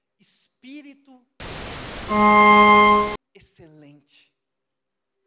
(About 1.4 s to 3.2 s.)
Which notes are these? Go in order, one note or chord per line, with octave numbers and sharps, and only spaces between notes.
G#3 C6